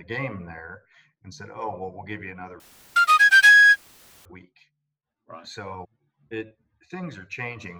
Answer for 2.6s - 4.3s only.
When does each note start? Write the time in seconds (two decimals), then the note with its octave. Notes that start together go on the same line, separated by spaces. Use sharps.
2.96 F6
3.08 D#6
3.20 G#6
3.31 G6
3.43 G#6